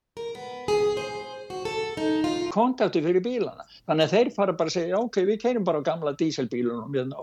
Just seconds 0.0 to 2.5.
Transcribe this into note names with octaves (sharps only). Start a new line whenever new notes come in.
A#4
B3
G#4
C5
F#4
A4
D#4
F4